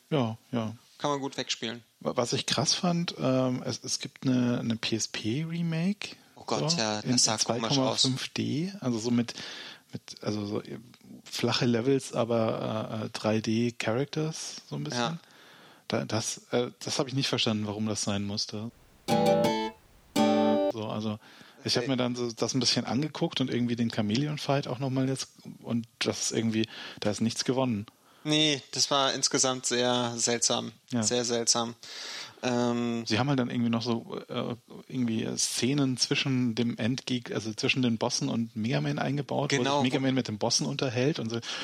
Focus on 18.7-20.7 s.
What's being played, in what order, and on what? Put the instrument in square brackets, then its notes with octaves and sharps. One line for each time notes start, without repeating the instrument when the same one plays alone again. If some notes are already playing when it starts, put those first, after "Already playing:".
[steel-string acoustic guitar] G2 E3 A3 C4 E4
D4 G4
E4 A4
A2 A3 D4 G4